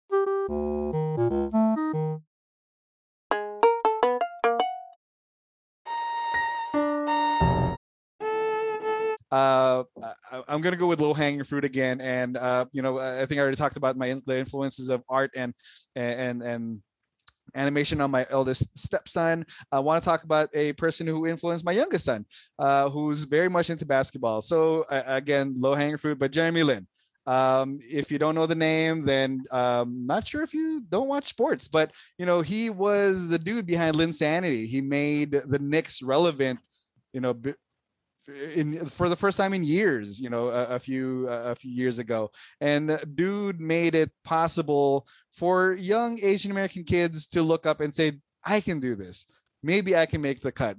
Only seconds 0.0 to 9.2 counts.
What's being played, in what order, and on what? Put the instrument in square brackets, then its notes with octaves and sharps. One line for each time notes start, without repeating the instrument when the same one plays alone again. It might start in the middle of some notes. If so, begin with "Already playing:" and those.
[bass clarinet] G4
G4
D2
D#3
A#2
C#2
A3
D#4
D#3
[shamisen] G#3
A#4
A4
B3
F5
A#3
F#5
[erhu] A#5
[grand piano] A#6
D4
[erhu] A#5
[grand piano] F1 B1
[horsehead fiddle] A4
A4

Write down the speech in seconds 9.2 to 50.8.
uh, I, I'm gonna go with low hanging fruit again, and uh, you know, I think I already talked about my the influences of art and and and animation on my eldest stepson. I want to talk about a person who influenced my youngest son, uh, who's very much into basketball. So uh, again, low hanging fruit, but Jeremy Lin. Um, if you don't know the name, then um, not sure if you don't watch sports, but you know he was the dude behind Linsanity. He made the Knicks relevant, you know, in for the first time in years. You know, a, a few a few years ago, and the dude made it possible for young Asian American kids to look up and say, "I can do this. Maybe I can make the cut.